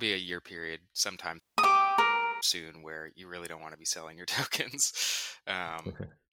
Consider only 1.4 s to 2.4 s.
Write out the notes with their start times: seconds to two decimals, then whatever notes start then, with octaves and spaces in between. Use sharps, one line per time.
1.58 D#6
1.63 G4 D6
1.98 A#4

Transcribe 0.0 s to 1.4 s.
be a year period sometime